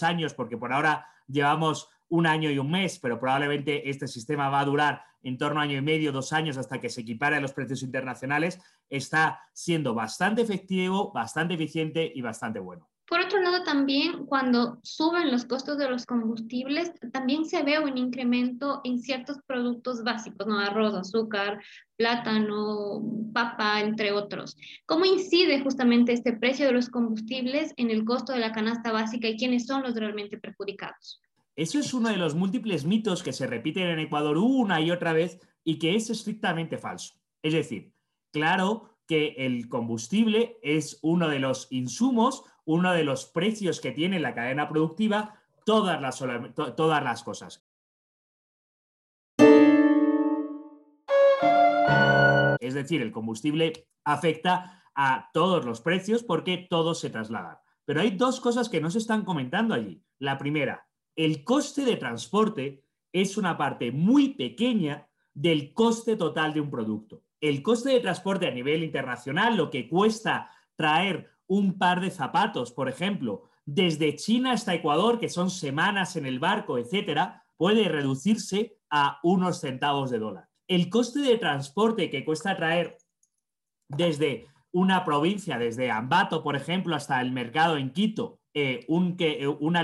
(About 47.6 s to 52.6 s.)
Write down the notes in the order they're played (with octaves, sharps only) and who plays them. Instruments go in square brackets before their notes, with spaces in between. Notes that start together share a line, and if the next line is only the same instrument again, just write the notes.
[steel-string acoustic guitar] D4 D#4 A4 C#5
[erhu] C#5
[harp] D4 [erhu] F5
[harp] C#2 D4 A5 [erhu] F#6